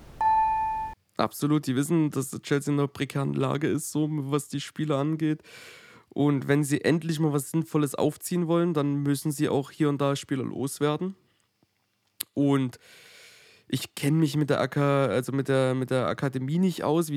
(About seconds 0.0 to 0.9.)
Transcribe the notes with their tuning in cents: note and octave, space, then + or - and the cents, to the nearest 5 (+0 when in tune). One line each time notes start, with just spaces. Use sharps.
A5 +0